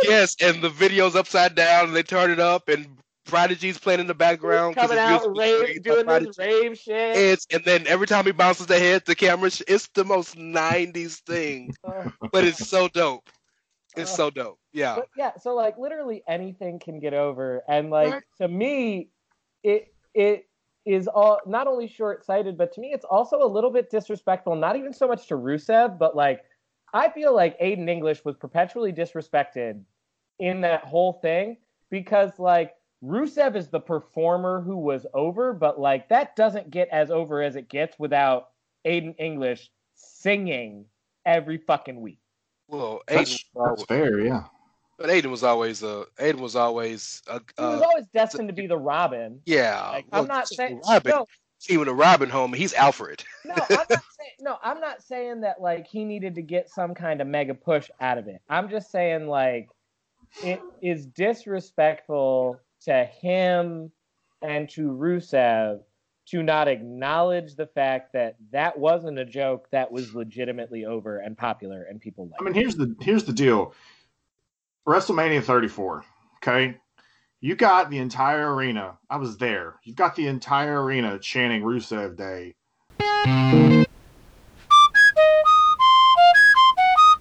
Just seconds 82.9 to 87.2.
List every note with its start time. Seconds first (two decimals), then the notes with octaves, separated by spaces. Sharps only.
83.00 G#4
83.25 C3
83.53 D#3 A#3
83.71 C5
84.70 D6
84.94 G#6
85.16 D#5
85.44 D#6
85.79 C6
86.16 F5
86.34 G#6
86.55 C6
86.77 F#5
86.96 D#6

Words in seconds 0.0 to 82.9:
Yes, and the video's upside down, and they turn it up, and Prodigy's playing in the background. coming out rave, doing this rave shit. It's and then every time he bounces the head, the camera. sh- It's the most '90s thing, Uh, but it's so dope. It's Uh, so dope. Yeah. but yeah, so like literally anything can get over, and like Right. to me, it it is all not only short sighted, but to me it's also a little bit disrespectful. Not even so much to Rusev, but like I feel like Aiden English was perpetually disrespected in that whole thing because like Rusev is the performer who was over, but like that doesn't get as over as it gets without Aiden English singing every fucking week. Well, That's, Aiden, was that's fair, yeah. But Aiden was always a. Aiden was always a. He was Uh, always destined to be the Robin. yeah. Like, well, I'm not saying Robin. no, Even a Robin home, he's Alfred. no, I'm not saying no, I'm not saying that like he needed to get some kind of mega push out of it. I'm just saying like it is disrespectful to him and to Rusev to not acknowledge the fact that that wasn't a joke that was legitimately over and popular and people liked. I mean, here's the here's the deal. WrestleMania 34. Okay, you got the entire arena. I was there. You've got the entire arena chanting Rusev Day.